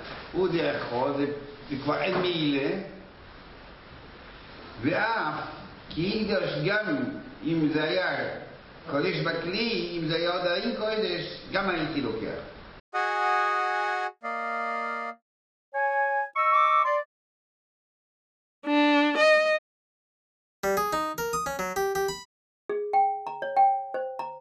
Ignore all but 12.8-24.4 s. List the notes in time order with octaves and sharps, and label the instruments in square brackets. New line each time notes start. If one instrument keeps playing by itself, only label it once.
[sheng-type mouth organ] F#4 G#4 D#5 F#5 G#5
A#3 D5 D#5 F5
[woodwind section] C#5 G#5
D#5 C#6 E6
[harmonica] D6
[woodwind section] D5 [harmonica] C6
[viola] D4
D#5
[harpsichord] G3
G#4
D#4
A#4
D#6
C#4
F#3
G4
G4
B5
[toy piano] G#4
G5
A#5
C#5
G5
C5
A#5